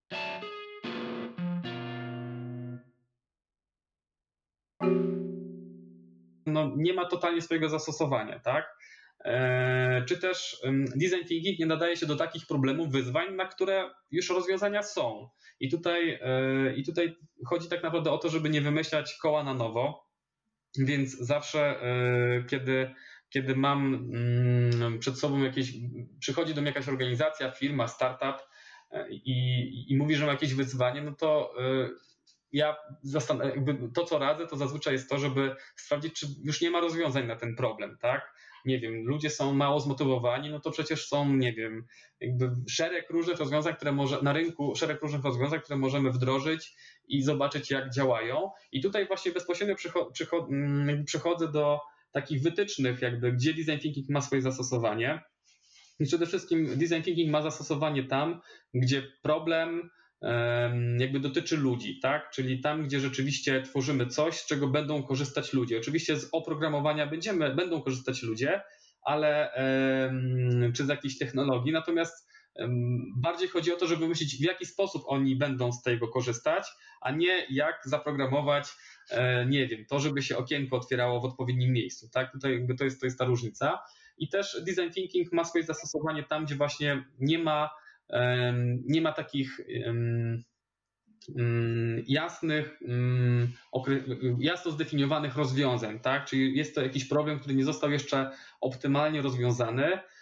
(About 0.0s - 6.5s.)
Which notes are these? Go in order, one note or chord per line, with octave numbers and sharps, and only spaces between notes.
F#3 D5 E5 F5 A5
G#4
A3 A#3 F4 F#4 G#4 B4
F3
B2 F4
F3 B3 F#4 G4 C#5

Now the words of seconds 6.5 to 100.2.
no, nie ma totalnie swojego zastosowania, tak? E, czy też design thinking nie nadaje się do takich problemów, wyzwań, na które już rozwiązania są. I tutaj, e, I tutaj chodzi tak naprawdę o to, żeby nie wymyślać koła na nowo, więc zawsze, kiedy, kiedy mam mm, przed sobą jakieś, przychodzi do mnie jakaś organizacja, firma, startup i, i mówi, że ma jakieś wyzwanie, no to ja to, co radzę, to zazwyczaj jest to, żeby sprawdzić, czy już nie ma rozwiązań na ten problem, tak? nie wiem, ludzie są mało zmotywowani, no to przecież są, nie wiem, jakby szereg różnych rozwiązań, które może na rynku, szereg różnych rozwiązań, które możemy wdrożyć i zobaczyć, jak działają. I tutaj właśnie bezpośrednio mm, przechodzę do takich wytycznych, jakby, gdzie design thinking ma swoje zastosowanie. I przede wszystkim design thinking ma zastosowanie tam, gdzie problem jakby dotyczy ludzi, tak? Czyli tam, gdzie rzeczywiście tworzymy coś, z czego będą korzystać ludzie. Oczywiście z oprogramowania będziemy, będą korzystać ludzie, ale czy z jakiejś technologii, natomiast bardziej chodzi o to, żeby myśleć, w jaki sposób oni będą z tego korzystać, a nie jak zaprogramować, nie wiem, to, żeby się okienko otwierało w odpowiednim miejscu, tak? Tutaj jakby to jest, to jest ta różnica. I też design thinking ma swoje zastosowanie tam, gdzie właśnie nie ma nie ma takich jasnych, jasno zdefiniowanych rozwiązań, tak? Czyli jest to jakiś problem, który nie został jeszcze optymalnie rozwiązany.